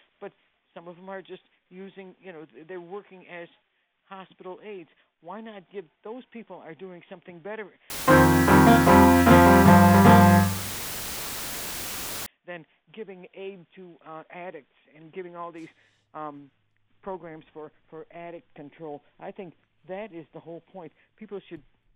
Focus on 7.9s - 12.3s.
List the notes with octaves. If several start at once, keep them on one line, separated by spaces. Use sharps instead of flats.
F2 D#3 C4
F2 D#3 G3
A#3
F2 F3 G3
F2 F3 A#3
G3
G2 F3
G3
G2 F3 A#3